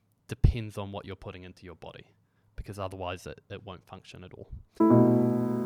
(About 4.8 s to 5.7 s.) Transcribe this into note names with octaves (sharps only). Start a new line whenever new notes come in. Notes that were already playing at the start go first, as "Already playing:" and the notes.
Already playing: A3 E4
B2